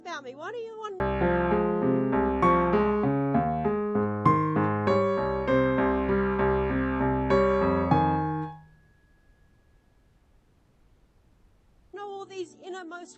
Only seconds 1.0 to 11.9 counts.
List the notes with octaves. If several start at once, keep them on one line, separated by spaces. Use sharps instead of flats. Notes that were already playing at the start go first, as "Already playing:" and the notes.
Already playing: C2
F3
G#3
C3
C2
F3 C#6
G#3
C#3
D#2
G#3
G#2
D#3 C6
G#2
G3 C#5
C2
C3 C5
C2
G3
C2
C3
C2
G3 C#5
F2
D#3 G#5